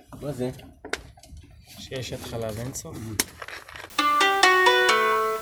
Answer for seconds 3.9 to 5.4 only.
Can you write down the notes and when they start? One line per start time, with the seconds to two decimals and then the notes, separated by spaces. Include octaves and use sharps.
3.99 D4
4.21 G4
4.43 F#4
4.66 B4
4.89 A3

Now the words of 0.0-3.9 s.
מה זה? שיש התחלה ואין סוף.